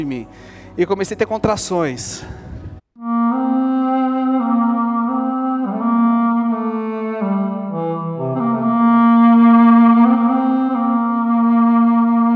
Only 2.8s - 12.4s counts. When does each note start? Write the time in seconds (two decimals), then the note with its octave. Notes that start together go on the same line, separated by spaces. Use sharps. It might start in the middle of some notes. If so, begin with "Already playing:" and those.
2.98 A#3
3.33 C4
4.40 A#3
5.10 C4
5.66 G3
5.72 A3
5.80 A#3
6.43 A#3
6.52 A3
7.22 G3
7.69 E3
8.16 C3
8.35 C4
8.40 A#3
8.54 A3
8.63 A#3
10.05 C4
10.16 A#3
10.30 C4
10.70 C4
10.75 A#3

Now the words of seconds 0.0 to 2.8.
mim. E comecei a ter contrações.